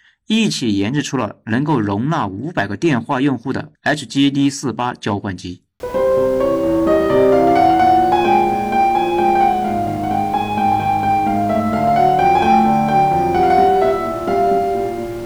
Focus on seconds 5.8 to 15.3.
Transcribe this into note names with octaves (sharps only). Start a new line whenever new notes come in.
B4
G3 C5
C3
E3 C#5
E2
G3 D#5
C3 D5
E3 F5
F5
E2 F#5
F5
A#2 F#5
F3
G#5
G#3 G5
A#2
A#2 G5
F3 G#5
G#3 G5
G5
A#2 F#5
G#2 F5
D#3 F5
F#5
G#3 G5
G#2 G#5
G#2 G5
G#5
D#3 G5
G#3 G5
G#2 F5
A3 E5
D3 F5
F5
F#3 F#5
F2 G5
G#5
A3 G5
D3
F#3 G5
F2
G3 F#5
F5
F#5
G3
A#2 E5
A#2
G3 F5
G3
A#2
A#2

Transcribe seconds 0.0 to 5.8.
一起研制出了能够容纳五百个电话用户的 HGD 四八交换机，